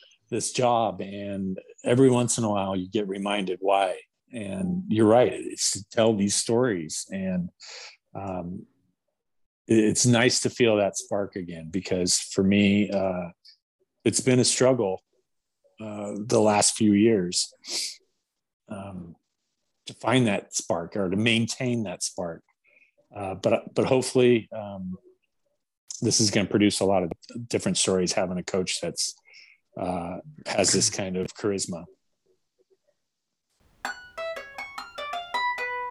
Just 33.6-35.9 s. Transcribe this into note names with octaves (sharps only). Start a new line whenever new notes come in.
F#6
E5
C#5
C#6
F6
D5
F5
B5
B4